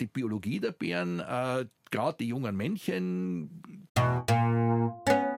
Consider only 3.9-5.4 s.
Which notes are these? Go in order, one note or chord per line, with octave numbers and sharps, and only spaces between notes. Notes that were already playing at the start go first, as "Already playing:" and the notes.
E2 B2
A#2
B3 C#4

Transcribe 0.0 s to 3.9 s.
die Biologie der Bären. Äh, Gerade die jungen Männchen